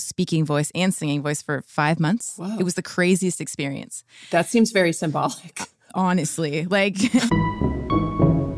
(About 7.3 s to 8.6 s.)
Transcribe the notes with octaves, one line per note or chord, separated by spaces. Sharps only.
G#1 G#2 E3 B5
C#2 B2
G#1 G#2 E3 C#6
G#1 F#2 C#3 E3